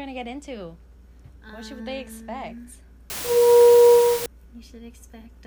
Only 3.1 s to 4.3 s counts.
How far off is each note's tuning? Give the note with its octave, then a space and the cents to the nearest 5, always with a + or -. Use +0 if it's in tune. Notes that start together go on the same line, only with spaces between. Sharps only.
A#4 +40